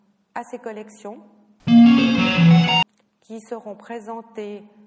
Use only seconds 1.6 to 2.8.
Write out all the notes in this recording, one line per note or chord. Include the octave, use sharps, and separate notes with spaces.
A#3
C#4
C5
F#3
E3
F#5
A#5